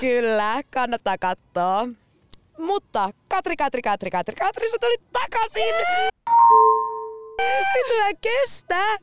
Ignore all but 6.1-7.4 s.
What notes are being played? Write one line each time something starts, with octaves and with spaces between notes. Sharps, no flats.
A#5
C6
A4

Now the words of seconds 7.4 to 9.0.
Vittu mä en kestä!